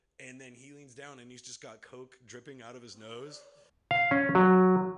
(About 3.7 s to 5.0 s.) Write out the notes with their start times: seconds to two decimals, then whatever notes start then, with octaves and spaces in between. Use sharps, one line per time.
3.91 F5
4.11 C#4
4.35 F#3